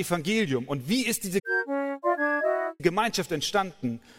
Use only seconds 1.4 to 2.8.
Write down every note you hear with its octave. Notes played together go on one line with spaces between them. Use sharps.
F#4 A#4 G6
C#4
F4 D5 E5 C6
D4 G#6
E4 F#4 D#5